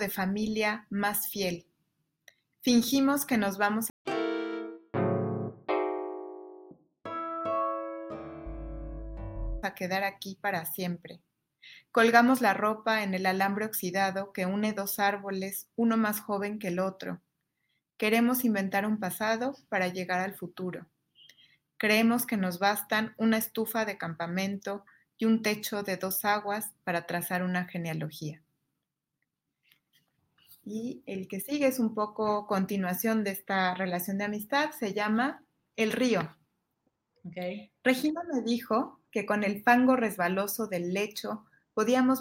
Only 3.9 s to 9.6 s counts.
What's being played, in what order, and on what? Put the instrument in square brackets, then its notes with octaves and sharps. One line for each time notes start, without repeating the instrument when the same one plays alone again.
[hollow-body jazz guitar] A3 A#3 G4 [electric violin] E4 A#4
[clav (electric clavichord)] A2 C#3 F3 F#3 A3
D#4 F#4 G#4 C5 D5 E5
[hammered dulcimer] E4 [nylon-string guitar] C#5
[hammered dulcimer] C#5 [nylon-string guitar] E5
[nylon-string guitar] D#2 D3 D#5
[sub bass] G#1
[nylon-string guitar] G2
[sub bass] F1